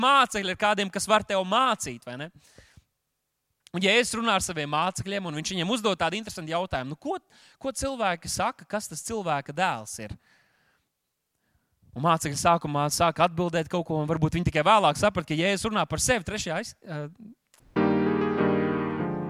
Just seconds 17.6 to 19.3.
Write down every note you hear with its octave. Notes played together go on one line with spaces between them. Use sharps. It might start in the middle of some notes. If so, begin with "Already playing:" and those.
G2 D#3 G3 A#3 D#4 G4
G#4
G#4
G2 D#3 G3 A#3 D#4 G4
D3 F3 G#3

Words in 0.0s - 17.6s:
mācekļi, ar kādiem, kas var tev mācīt. Un Jēzus runā ar saviem mācekļiem, un viņš viņiem uzdod tādu interesantu jautājumu, nu, ko, ko cilvēki saka, kas tas cilvēka dēls ir. Un mācekļi sākumā sāka atbildēt kaut ko, un varbūt viņi tikai vēlāk saprata, ka Jēzus runā par sevi trešajā uh,